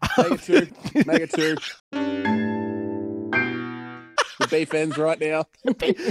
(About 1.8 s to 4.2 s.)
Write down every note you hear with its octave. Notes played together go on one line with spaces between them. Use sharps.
G2 C#4 D4
A2 A5 G#6 C7
B2 G6 C7 D7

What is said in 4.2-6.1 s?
The beef ends right now.